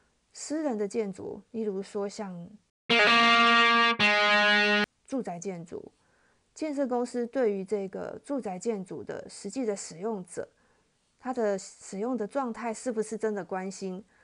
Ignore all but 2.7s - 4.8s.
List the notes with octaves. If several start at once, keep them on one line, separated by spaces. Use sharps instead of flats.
A#3
G#3
A#3
G#3